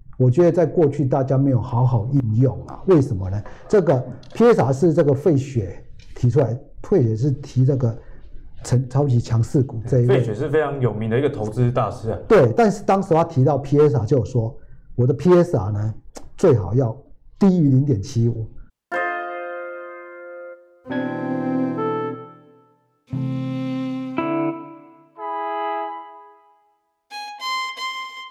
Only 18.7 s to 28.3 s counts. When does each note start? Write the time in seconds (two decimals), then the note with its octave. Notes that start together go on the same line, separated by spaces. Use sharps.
18.92 F4 C5 D#5
20.90 B2 E3 C4 D4 G#6
21.78 A4
23.13 C3 E3 A3 C4
24.18 D3 E4
25.17 E4 G#4 B5
27.11 G#5
27.40 C6
27.77 C6